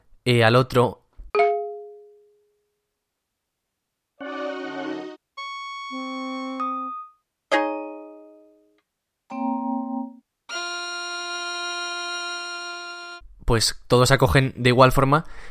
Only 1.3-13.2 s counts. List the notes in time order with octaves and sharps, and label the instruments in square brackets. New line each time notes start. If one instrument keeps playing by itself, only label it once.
[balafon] G#4 F5
[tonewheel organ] C#4 F#5 [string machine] D#4 F#4 D#5 [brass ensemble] D5
[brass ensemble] F#2 D3
[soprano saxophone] C#6
[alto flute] C4
[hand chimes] D#6
[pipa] D#4 G#4 C#5 D#5
[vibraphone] A#3 C4 C#5 G5 A#5
[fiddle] F4 F6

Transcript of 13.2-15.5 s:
pues todos se acogen de igual forma